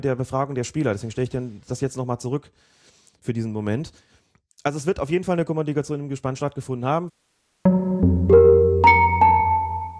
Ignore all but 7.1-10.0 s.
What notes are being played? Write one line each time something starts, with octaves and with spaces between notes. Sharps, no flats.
F#3
F2
G4 A#4
A#5 C#7
A5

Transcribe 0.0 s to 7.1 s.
der Befragung der Spieler. Deswegen stelle ich denn das jetzt nochmal zurück für diesen Moment. Also es wird auf jeden Fall eine Kommunikation im Gespann stattgefunden haben.